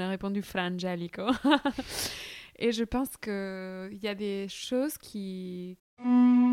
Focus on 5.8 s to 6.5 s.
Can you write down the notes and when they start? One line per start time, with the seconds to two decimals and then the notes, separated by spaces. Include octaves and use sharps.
6.01 B3